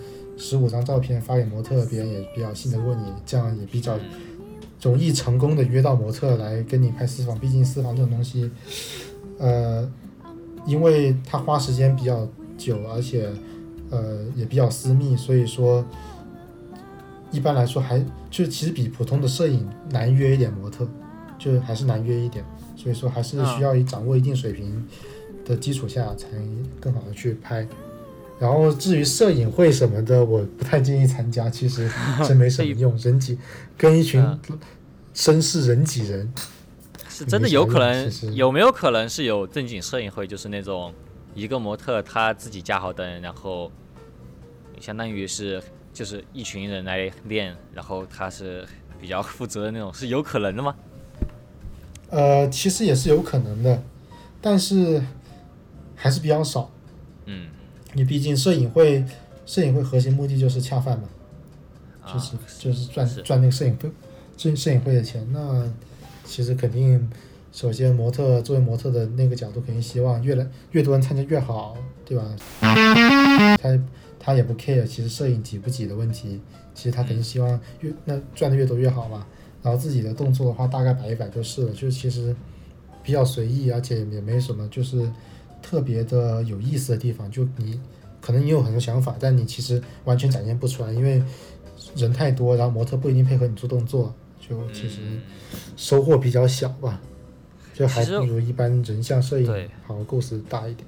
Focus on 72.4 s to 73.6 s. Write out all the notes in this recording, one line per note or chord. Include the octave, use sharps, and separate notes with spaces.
A2
A3
A#3
C#4
C#4
G#3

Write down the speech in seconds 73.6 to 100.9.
他 他也不 care，其实摄影挤不挤的问题，其实他肯定希望越那赚的越多越好嘛。然后自己的动作的话，大概摆一摆就是了，就其实。比较随意，而且也没什么，就是特别的有意思的地方。就你可能你有很多想法，但你其实完全展现不出来，因为人太多，然后模特不一定配合你做动作，就其实收获比较小吧。就还不如一般人像摄影好构思大一点。